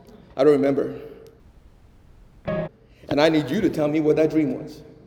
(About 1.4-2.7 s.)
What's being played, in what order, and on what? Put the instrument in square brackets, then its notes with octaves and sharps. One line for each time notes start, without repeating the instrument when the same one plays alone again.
[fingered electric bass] E3 F#3 G3 [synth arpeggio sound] C#5 D#5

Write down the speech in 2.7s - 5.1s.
And I need you to tell me what that dream was.